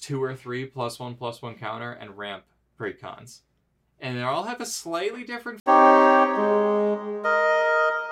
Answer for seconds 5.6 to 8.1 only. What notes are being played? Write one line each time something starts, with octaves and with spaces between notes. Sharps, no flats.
C4 D#4 G4 C#5
G#3
A#4 D#5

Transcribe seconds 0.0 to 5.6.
two or three plus one plus one counter and ramp precons, and they all have a slightly different